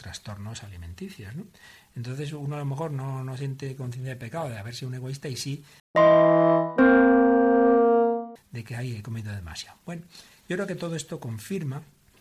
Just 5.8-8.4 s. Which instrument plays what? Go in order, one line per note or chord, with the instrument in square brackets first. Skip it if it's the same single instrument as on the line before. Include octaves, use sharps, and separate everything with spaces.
[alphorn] E3 [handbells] D#5 C6
[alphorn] A#3 [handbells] C4 C5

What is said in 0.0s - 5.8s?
trastornos alimenticios, ¿no? Entonces uno a lo mejor no, no siente conciencia de pecado, de haber sido un egoísta y sí